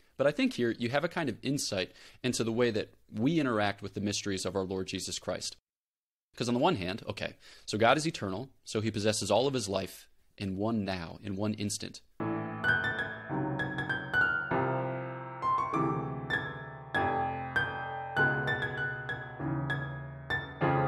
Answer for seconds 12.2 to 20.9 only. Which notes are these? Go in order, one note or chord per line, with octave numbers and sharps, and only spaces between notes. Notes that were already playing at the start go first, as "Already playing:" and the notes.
Already playing: A#1 A2 E3
F#6
G6
A6
G#6
C#2 C3 D#3 F#3
G#6
G#6
G6
F#6
F6
C2 C3 F3
C6
C#6
D2 C3 E3 G#3 D6
A6
G#6
F1 F2 C3 G#6
G6
C#2 B2 G#3 F#6
A6
G#6
F#6
G#6
D#2 C#3 E3
G#6
A6
F2 C#3 F3 G#3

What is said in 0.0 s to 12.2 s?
But I think here you have a kind of insight into the way that we interact with the mysteries of our Lord Jesus Christ. Because on the one hand, okay, so God is eternal, so he possesses all of his life in one now, in one instant.